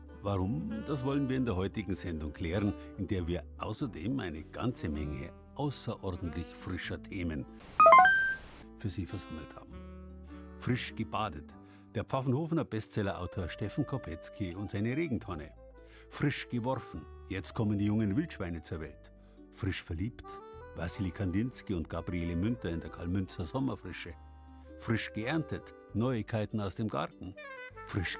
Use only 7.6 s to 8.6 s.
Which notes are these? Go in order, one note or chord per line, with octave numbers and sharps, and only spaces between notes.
D#6
E5
C6
F#5
G6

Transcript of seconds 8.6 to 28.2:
für Sie versammelt haben. Frisch gebadet. Der Pfaffenhofener Bestsellerautor Steffen Kopetzky und seine Regentonne. Frisch geworfen. Jetzt kommen die jungen Wildschweine zur Welt. Frisch verliebt. Wassili Kandinsky und Gabriele Münter in der Karl-Münzer Sommerfrische. Frisch geerntet. Neuigkeiten aus dem Garten. Frisch